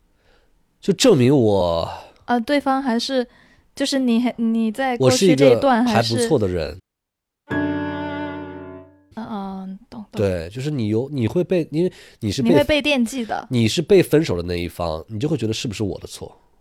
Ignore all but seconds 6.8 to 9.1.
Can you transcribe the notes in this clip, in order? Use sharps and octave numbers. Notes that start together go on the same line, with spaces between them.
F#2 D3 D4 G#6